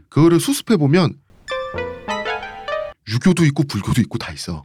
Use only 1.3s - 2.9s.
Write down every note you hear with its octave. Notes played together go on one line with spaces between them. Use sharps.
C5 D6 A6
F2 A#3 B4
G#3 A4 D#5 B5 B6
A4 B4 F5 F#5 G#5
G5
D5 D#5